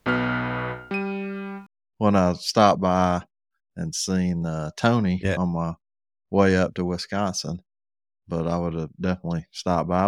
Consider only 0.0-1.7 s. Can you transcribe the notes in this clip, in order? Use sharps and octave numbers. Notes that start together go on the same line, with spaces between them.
B1 B2 B3 B4 F6
G3 D#7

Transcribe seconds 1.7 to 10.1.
when I stopped by and seen uh, Tony Yeah. on my way up to Wisconsin. But I would have definitely stopped by.